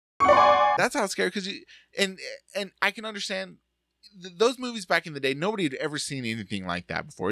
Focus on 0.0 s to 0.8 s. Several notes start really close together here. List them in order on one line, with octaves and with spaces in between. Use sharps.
C#6 F#5 D5 C6 G#5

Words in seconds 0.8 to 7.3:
That's how scary. Because you and and I can understand th- those movies back in the day. Nobody had ever seen anything like that before.